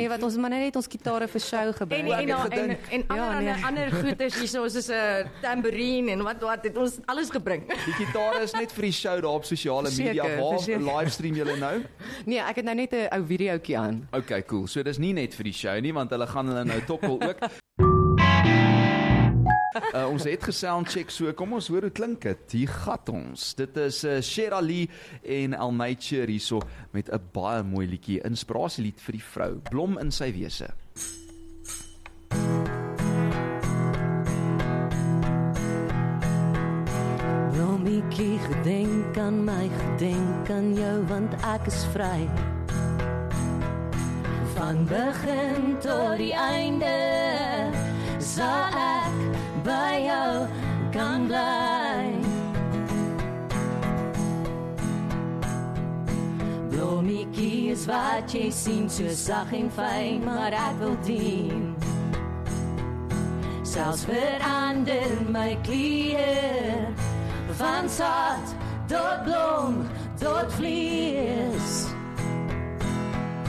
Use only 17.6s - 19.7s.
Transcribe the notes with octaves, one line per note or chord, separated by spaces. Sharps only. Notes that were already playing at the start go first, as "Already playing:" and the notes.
G1 E2 G#2 F#4 D6
F#2 E3 C#4 E4 C6
D2 A#2 G3 E4
A#1 B2
F#5 G#5 G#6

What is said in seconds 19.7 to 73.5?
Uh, ons het gesound check so. Kom ons hoor hoe klink dit. Hier gat ons. Dit is uh, Sherali en Alnature hierso met 'n baie mooi liedjie, inspirasielied vir die vrou, blom in sy wese. Blommetjie, gedenk aan my, gedenk aan jou want ek is vry. Van begin tot die einde sal ek by jou kan bly. Blommetjie is wat jy sien, so sag en fyn, maar ek wil dien. Selfs verander my kleur van saad tot blom tot vlees.